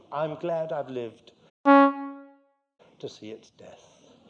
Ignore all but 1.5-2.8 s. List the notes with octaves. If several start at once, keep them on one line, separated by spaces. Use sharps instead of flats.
C#4